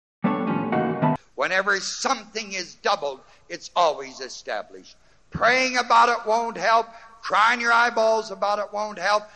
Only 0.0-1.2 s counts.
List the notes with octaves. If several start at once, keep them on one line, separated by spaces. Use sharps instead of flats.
G3 B3 D4 A4 C#5
D#2 A2 F3 G3 C#4
G#2 C#3 E3 A#3 D#4 F#4
D#3 G3 B3 E5 A5 B5